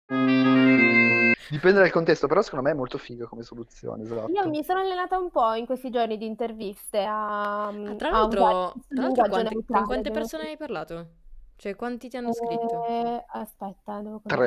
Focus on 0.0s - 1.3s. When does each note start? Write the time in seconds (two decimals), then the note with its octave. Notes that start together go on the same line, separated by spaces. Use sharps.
0.10 C3 G#4
0.27 G4
0.44 C3 G#4
0.55 A#4
0.66 C5
0.77 A#2 C5
0.93 C5
1.10 A#2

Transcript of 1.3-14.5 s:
Dipende dal contesto, però secondo me è molto figo come soluzione, esatto. Io mi sono allenata un po' in questi giorni di interviste a, Ah, tra a l'altro, usare questo tra l'altro quanti- con quante persone hai parlato? Cioè, quanti ti hanno scritto? Eh, aspetta, devo contare.